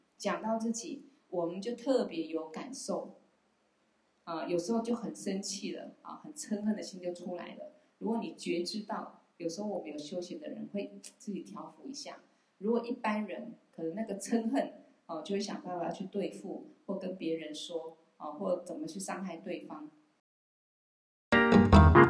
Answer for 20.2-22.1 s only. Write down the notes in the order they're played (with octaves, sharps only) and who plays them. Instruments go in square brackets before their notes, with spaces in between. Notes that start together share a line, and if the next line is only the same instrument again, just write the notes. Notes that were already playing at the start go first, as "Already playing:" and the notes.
[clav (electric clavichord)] A#3 G4 A#5 [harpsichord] D4
[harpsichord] A#1 G2
[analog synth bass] E2 [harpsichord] G2 E4 F5 [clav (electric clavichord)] D#3
[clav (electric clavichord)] C#3 G#3 A#3 [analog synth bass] F4